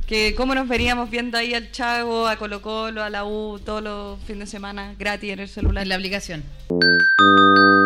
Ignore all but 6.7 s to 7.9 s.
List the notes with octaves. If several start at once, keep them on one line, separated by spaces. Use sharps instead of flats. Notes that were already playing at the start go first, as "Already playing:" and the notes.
Already playing: F2
G6
G6
G2 D#6
D#6
G6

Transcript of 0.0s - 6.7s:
Que cómo nos veríamos viendo ahí al Chago, a Colo Colo, a la U todos los fines de semana gratis en el celular. En la aplicación.